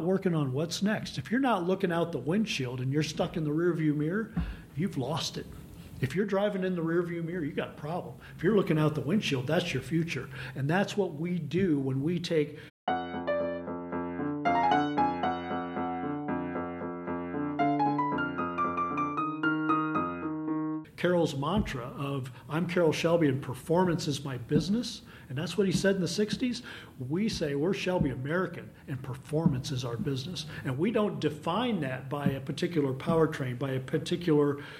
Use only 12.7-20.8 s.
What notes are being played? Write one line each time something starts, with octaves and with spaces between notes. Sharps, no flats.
F2 F#5
F2
D5
F2
F2
F2
D3
F2 F5
A#5
G#5
D3 F#5
F2 G#5
F2 F#5
F2
F2
D3
F2
F2
F2
F2
D3
D3 F5
G#5
D3
B5
F2
F6
F2 D#6
D6
F2
D6
D3
D6
D#3 D#6
D#3 F6
D#3 D#6
F2 D#6
D#3
D#3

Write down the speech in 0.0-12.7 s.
working on what's next, if you're not looking out the windshield and you're stuck in the rearview mirror, you've lost it. If you're driving in the rearview mirror, you got a problem. If you're looking out the windshield, that's your future. And that's what we do when we take